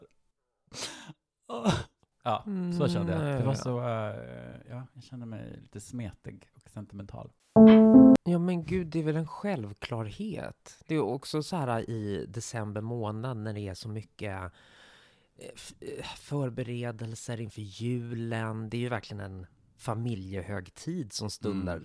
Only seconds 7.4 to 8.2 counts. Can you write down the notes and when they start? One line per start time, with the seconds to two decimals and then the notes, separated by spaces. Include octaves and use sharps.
7.56 A3
7.94 C4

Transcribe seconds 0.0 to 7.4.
här. Ja, så kände jag. Det var så, eh, ja, jag kände mig lite smetig och sentimental.